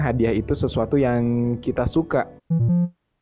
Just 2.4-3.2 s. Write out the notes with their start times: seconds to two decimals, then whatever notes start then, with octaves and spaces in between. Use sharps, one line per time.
2.50 E3
2.59 A#2
2.68 F3